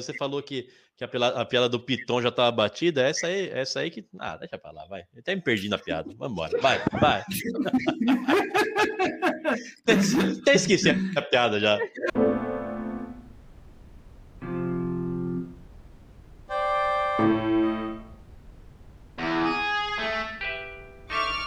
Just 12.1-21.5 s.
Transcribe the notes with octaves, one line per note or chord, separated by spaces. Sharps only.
A#2 A3 B3 C4 D4 A4
C3 F3
C5 D5 G5
A2
D#5
E2
G#4
A3
G4 B4 E5
G#1 D#4 A4 E5 C#6 D6 F6